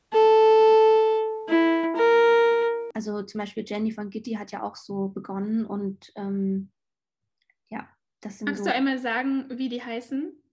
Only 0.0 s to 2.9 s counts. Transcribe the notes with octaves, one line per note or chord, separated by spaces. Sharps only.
A4
E4
A#4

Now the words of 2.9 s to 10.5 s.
Also zum Beispiel Jenny von Gitti hat ja auch so begonnen und ähm, ja, Magst so, du einmal sagen, wie die heißen?